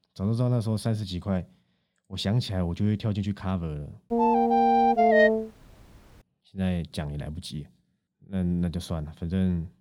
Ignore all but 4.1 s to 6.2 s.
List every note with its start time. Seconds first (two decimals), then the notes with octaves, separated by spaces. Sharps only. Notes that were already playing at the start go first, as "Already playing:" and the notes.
Already playing: A#3
4.18 A5
4.34 G5
4.50 G5
4.96 A3 F5
5.12 D#5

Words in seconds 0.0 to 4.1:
早知道那时候三十几块，我想起来我就会跳进去 cover 了。